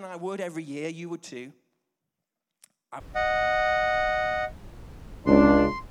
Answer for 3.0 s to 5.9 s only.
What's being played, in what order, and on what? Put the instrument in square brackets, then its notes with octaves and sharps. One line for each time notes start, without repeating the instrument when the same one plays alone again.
[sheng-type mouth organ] D#5 F#5
[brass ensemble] C#2 D4 [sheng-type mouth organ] C6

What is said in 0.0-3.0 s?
I would every year, you would too, I